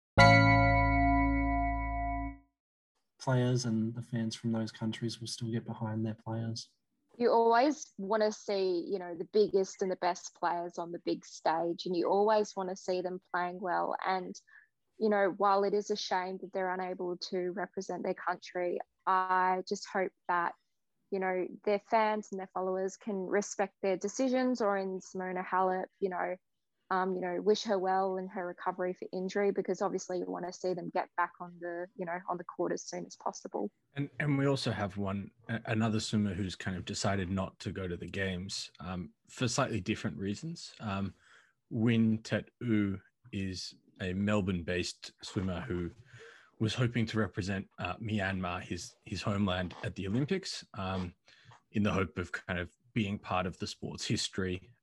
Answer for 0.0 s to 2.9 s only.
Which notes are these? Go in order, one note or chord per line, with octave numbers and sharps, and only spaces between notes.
A1 C#4 F5 B5 B6 C#7